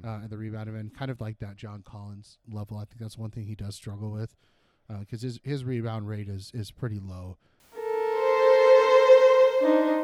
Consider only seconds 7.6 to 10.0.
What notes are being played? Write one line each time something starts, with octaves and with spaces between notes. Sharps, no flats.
A4 A#4
C5
D4 D#4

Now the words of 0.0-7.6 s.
uh, at the rebound end, kind of like that John Collins level. I think that's one thing he does struggle with because his his rebound rate is is pretty low.